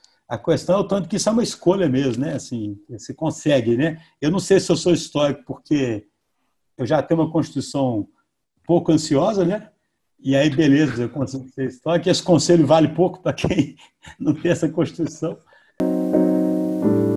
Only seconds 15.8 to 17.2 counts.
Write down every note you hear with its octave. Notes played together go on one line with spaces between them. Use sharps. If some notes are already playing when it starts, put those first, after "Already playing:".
Already playing: F#3 C4 D#4
F#3 C4 D#4
A2 G3 D4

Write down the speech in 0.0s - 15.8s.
A questão é o tanto que isso é uma escolha mesmo, né? Assim, você consegue, né? Eu não sei se eu sou histórico porque eu já tenho uma constituição pouco ansiosa, né? E aí, beleza, eu consigo ser histórico. Esse conselho vale pouco para quem não tem essa constituição.